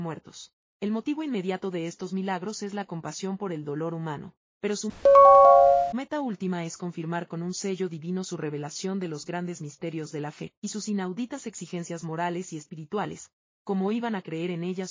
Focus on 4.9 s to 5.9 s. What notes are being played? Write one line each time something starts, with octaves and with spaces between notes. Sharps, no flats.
C#5
C#6
G5
C#5
F5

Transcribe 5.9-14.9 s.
meta última es confirmar con un sello divino su revelación de los grandes misterios de la fe, y sus inauditas exigencias morales y espirituales, como iban a creer en ellas